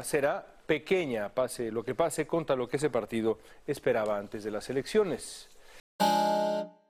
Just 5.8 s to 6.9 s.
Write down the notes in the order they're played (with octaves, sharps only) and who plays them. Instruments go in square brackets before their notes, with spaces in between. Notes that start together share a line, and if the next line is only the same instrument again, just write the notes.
[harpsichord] F3 G#3 D4 D#4 G#4